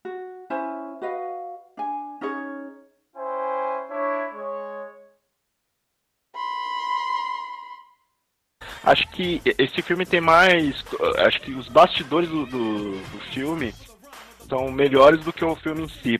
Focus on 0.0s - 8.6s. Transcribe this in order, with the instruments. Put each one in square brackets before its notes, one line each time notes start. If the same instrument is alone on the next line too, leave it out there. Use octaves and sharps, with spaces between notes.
[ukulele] F#4
C#4 E4 C5 G#5
F#4 B4 D#5 F5
D4 G#5
C#4 D#4 G#4 C#5
[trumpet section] C#4 E4 C5 G5 G#5
D4 E4 C#5
G#3 C#5
[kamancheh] B5 C6